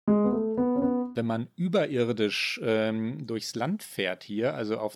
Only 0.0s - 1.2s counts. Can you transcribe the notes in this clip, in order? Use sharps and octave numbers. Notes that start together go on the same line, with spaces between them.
G#3
B3
A3
B3
C#4
B3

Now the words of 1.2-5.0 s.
wenn man überirdisch ähm, durchs Land fährt hier, also auf